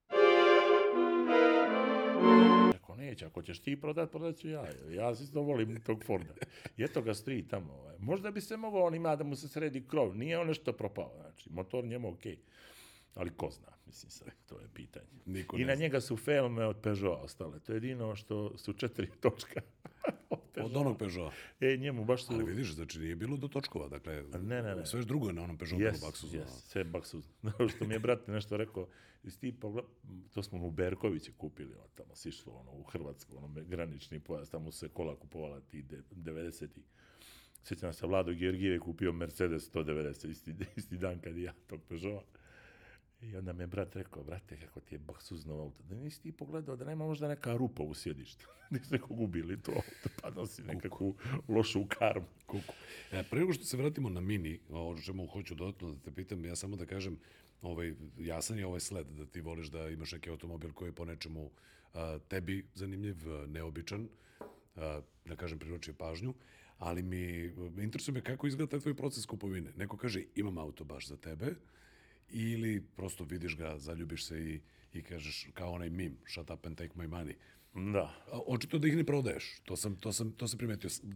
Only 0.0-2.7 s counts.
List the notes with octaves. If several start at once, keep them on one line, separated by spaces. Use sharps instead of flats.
F4 G4 G#4 C5 D5 F5
B3 F4
E4 A#4 B4 D#5 F5
A3 C4 D5
F#3 A#3 D4 F#4 A4 C6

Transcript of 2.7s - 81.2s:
Rekao, neće, ako ćeš ti prodat, prodat ću ja. Ja isto volim tog Forda. I eto ga stoji tamo. Ovaj. Možda bi se mogao on ima da mu se sredi krov. Nije on nešto propao. Znači, motor njemu okej. Ali ko zna, mislim sad, to je pitanje. Niko I na zna. njega su felme od Peugeota ostale. To je jedino što su četiri točka. od Od Peugeota. onog Peugeota. E, njemu baš su... Ali vidiš, znači nije bilo do točkova, dakle, Ne, ne, ne. sve još drugo je na onom Peugeotu Yes, baksuzu. yes, sve baksuz. Znao što mi je brat nešto rekao, iz ti pogled, to smo u Berkoviće kupili, ono, tamo išlo ono, u Hrvatsku, ono, granični pojas, tamo se kola kupovala ti de, 90-ih. Sjećam se, Vlado Georgijev je kupio Mercedes 190, isti, isti dan kad i ja tog Peugeota. I onda mi je brat rekao, brate, kako ti je baksuzno auto. Da nisi ti pogledao da nema možda neka rupa u sjedištu. Nisi nekog ubili to auto, pa nosi nekakvu lošu karmu. Kuku. E, pre nego što se vratimo na Mini, o čemu hoću dodatno da te pitam, ja samo da kažem, ovaj, jasan je ovaj sled da ti voliš da imaš neki automobil koji je po nečemu a, tebi zanimljiv, neobičan, a, da kažem priročio pažnju, ali mi interesuje me kako izgleda taj tvoj proces kupovine. Neko kaže imam auto baš za tebe, ili prosto vidiš ga, zaljubiš se i, i kažeš kao onaj mim, shut up and take my money. Da. A, Očito da ih ne prodaješ. To sam, to sam, to sam primetio.